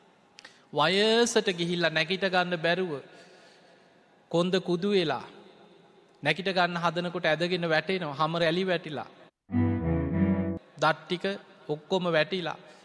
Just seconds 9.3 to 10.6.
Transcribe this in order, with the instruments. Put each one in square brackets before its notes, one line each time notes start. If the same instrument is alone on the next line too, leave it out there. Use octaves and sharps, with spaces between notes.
[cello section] G2 E3 B3
E2 C#3 E3
F#2 E3 G3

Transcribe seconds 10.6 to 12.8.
දට්ටික ඔක්කොම වැටිලා